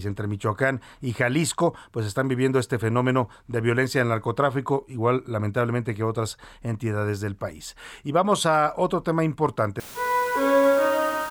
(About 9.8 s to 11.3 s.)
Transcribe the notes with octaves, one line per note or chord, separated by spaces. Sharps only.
B4
C#4
D#4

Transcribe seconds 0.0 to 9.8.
entre Michoacán y Jalisco, pues están viviendo este fenómeno de violencia en narcotráfico, igual lamentablemente que otras entidades del país. Y vamos a otro tema importante.